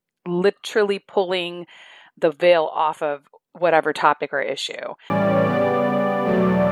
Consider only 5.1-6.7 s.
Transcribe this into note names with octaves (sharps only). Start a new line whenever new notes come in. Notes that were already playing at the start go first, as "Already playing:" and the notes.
Already playing: A2 E3 G3 C#4 D5
C#3 G3 B3 D5
E2 B2 F#3 A3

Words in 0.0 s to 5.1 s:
literally pulling the veil off of whatever topic or issue.